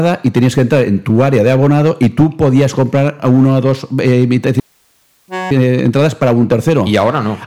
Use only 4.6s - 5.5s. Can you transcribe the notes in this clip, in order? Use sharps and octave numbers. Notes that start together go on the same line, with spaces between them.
F#3